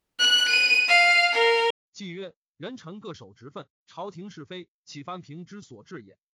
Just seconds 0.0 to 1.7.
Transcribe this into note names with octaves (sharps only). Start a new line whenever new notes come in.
F#6
D#7
F5
A#4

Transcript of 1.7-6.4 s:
计曰。人臣各守职分，朝廷是非，岂藩平之所至也？